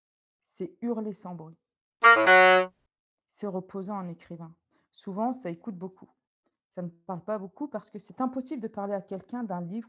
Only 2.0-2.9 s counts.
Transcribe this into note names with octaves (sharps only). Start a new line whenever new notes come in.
A#3
A2
F#3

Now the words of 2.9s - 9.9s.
c'est reposant en écrivain. Souvent, ça écoute beaucoup. Ça ne parle pas beaucoup parce que c'est impossible de parler à quelqu'un d'un livre